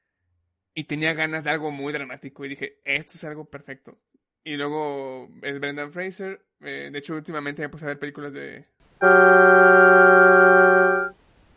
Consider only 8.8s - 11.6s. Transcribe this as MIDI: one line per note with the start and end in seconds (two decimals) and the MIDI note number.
9.02 11.06 54
9.02 11.06 67
9.02 11.06 79
9.02 11.06 89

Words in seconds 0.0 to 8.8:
Y tenía ganas de algo muy dramático. Y dije, esto es algo perfecto. Y luego es Brendan Fraser. Eh, de hecho, últimamente me puse a ver películas de.